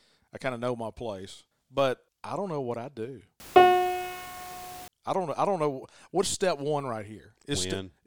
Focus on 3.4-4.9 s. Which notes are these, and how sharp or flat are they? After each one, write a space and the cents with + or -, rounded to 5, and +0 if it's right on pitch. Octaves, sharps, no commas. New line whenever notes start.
F#4 -35